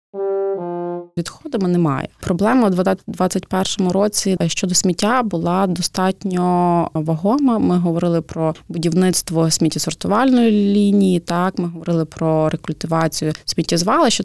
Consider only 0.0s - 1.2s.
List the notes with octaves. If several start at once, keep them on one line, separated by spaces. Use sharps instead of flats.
G3
F3